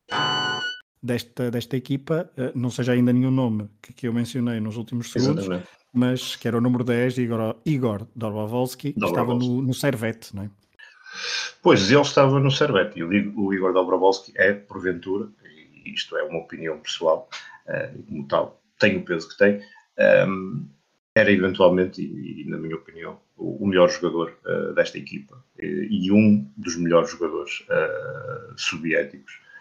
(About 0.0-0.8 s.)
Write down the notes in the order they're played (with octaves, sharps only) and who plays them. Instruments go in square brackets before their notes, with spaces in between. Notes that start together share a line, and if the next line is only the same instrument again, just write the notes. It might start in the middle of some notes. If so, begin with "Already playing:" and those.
[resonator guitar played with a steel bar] G#2 B2 D3 [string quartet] F#6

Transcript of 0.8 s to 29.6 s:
desta, desta equipa uh, não seja ainda nenhum nome que, que eu mencionei nos últimos segundos, Exatamente. mas que era o número 10, Igor, Igor Dobrovolski, estava no, no Servette, não é? Pois, ele estava no Servette e o, o Igor Dobrovolski é, porventura, e isto é uma opinião pessoal, uh, e como tal, tem o peso que tem, um, era eventualmente, e, e, na minha opinião, o, o melhor jogador uh, desta equipa e, e, um dos melhores jogadores uh, soviéticos